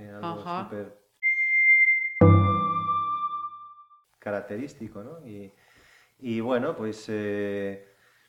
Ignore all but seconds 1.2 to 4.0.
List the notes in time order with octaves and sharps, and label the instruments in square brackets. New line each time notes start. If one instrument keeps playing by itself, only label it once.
[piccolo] C7
[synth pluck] G2 E3 [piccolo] D6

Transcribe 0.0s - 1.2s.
É algo Ajá. super